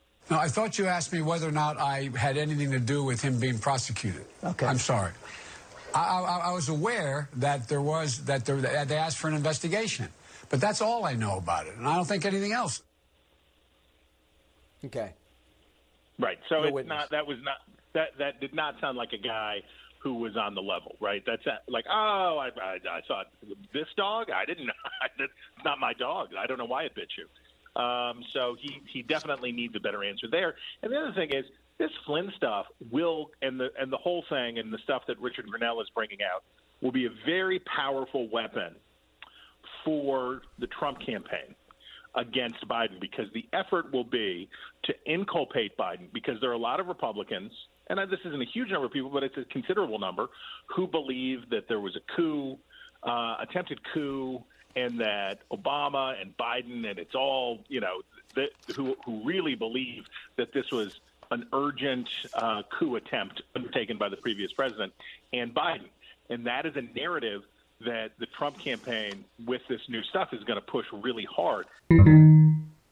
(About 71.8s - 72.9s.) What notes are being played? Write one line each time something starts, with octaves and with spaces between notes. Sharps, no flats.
E3
G2
D#3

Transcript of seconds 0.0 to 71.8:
Now, I thought you asked me whether or not I had anything to do with him being prosecuted. Okay. I'm sorry. I, I, I was aware that there was that there, they asked for an investigation, but that's all I know about it, and I don't think anything else. Okay. Right. So no it's witness. not that was not that that did not sound like a guy who was on the level, right? That's like, oh, I, I, I saw this dog. I didn't. That's not my dog. I don't know why it bit you. Um, so he he definitely needs a better answer there. And the other thing is this Flynn stuff will and the and the whole thing and the stuff that Richard Grenell is bringing out will be a very powerful weapon for the Trump campaign against Biden because the effort will be to inculpate Biden because there are a lot of Republicans and this isn't a huge number of people, but it's a considerable number who believe that there was a coup, uh, attempted coup, and that Obama and Biden and it's all you know that, who who really believe that this was an urgent uh, coup attempt undertaken by the previous president and Biden, and that is a narrative that the Trump campaign with this new stuff is going to push really hard.